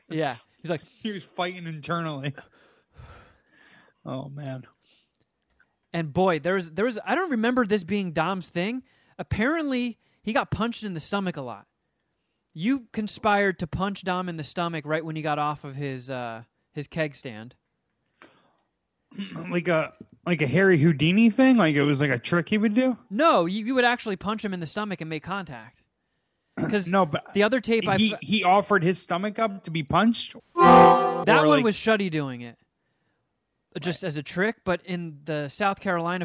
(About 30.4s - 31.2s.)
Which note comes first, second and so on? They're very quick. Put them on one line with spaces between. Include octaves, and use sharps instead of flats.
F4 G4 F3 B3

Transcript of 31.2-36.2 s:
that one like- was Shuddy doing it, just as a trick. But in the South Carolina